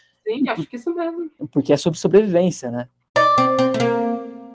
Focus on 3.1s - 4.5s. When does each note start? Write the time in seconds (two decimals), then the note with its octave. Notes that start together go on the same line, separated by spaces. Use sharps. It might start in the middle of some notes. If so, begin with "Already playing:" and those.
3.16 D#4 D5
3.38 C4
3.59 C4
3.74 A3
3.80 A#3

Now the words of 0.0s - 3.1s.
Sim, acho que isso mesmo. Porque é sobre sobrevivência, né?